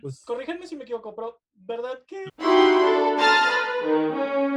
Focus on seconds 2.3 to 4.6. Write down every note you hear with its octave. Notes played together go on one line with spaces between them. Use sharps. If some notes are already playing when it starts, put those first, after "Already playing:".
D#4 E4 F#4 G4 B5 C6
D4 A4
A5 A#5 C6 D#6 F6 A6
B4
D#3
C#4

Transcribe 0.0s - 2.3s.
Pues Corríjanme si me equivoco, pero ¿verdad que Ah.